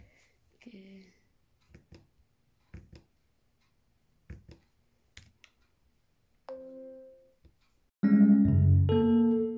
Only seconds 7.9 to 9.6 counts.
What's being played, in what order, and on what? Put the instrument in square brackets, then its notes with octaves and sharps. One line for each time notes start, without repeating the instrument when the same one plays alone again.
[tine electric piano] G3 G#3 C#4
F#2 C#3
A#3 A4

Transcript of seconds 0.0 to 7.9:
Que...